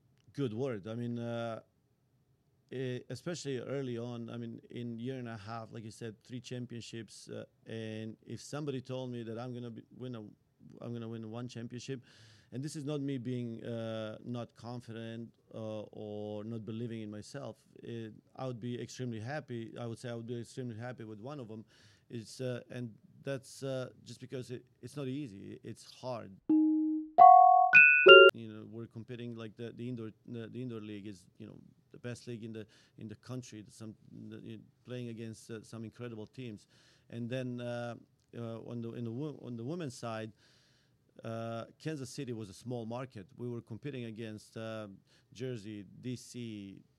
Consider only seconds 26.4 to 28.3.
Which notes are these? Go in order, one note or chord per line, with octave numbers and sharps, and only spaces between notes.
D#4
F5 F#5 C#6
F#6 D#7 E7
F#4 G4 A4 C#5 F6 F7